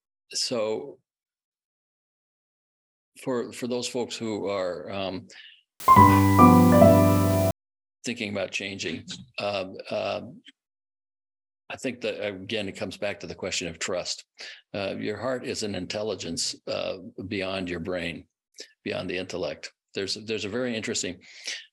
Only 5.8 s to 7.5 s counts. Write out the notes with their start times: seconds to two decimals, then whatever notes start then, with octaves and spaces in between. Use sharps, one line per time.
5.88 C6
5.96 G2 B5
6.39 F3 B3 D6
6.72 D5
6.81 G2 E5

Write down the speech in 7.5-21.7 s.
thinking about changing, uh, I think that again, it comes back to the question of trust. Uh, your heart is an intelligence uh, beyond your brain, beyond the intellect. There's there's a very interesting.